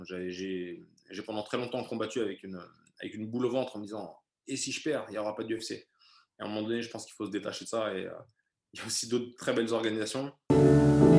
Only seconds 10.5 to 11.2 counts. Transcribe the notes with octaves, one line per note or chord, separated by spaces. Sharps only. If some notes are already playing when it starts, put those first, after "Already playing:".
Already playing: D2 C#3 F#3 A3 D4
E3 A3 D4 G4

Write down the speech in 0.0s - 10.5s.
J'ai pendant très longtemps combattu avec une, avec une boule au ventre en me disant et si je perds, il n'y aura pas d'UFC. Et à un moment donné, je pense qu'il faut se détacher de ça. Et euh, il y a aussi d'autres très belles organisations,